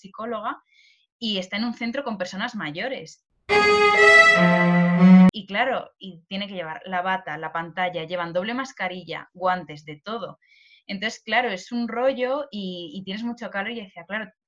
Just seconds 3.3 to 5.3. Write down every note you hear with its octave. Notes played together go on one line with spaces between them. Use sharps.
G#4
E5
F3
F#3